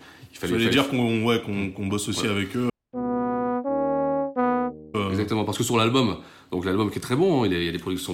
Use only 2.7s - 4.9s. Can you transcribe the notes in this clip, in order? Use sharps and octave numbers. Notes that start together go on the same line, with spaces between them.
C#2 B2 B3
D#2 D#3 C#4
D#2 D#3 B3